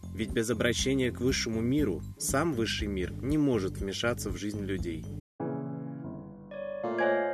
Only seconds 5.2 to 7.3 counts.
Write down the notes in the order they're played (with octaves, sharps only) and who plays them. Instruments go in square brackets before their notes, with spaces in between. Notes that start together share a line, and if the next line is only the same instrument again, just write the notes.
[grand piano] A#2 C#3 E3
G1
[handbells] C#5 D5
[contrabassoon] A#2 [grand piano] A3 [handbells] F5
[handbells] C5 D#5 F5 [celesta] C#5 G#5 G#6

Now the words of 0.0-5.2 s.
Ведь без обращения к высшему миру сам высший мир не может вмешаться в жизнь людей.